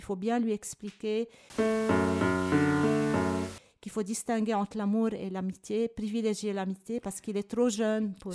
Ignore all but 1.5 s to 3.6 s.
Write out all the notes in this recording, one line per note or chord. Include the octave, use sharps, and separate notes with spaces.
A3
F#2
F#2
D3
A3
F#2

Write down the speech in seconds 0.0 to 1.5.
Il faut bien lui expliquer